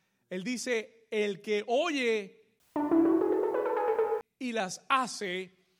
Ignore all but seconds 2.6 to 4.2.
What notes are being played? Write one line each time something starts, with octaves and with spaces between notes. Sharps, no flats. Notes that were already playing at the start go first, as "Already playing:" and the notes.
D4
E4
F#4
G#4
A4
A4
B4
A4
G#4
A4
A4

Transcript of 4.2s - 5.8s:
y las hace,